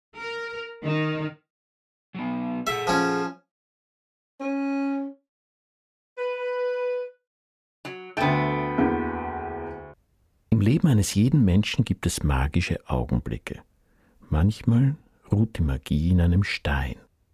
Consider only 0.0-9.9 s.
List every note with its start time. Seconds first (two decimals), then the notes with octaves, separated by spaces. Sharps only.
0.18 A#4
0.82 D#3
2.15 F#3 B3
2.67 G#4 A4 E5 F#5
2.87 F3 C#4
4.41 C#4
6.18 B4
7.85 F#3
8.17 D2 A3 B3 G5
8.78 E2 A#3 G6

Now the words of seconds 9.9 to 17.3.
Im Leben eines jeden Menschen gibt es magische Augenblicke. Manchmal ruht die Magie in einem Stein,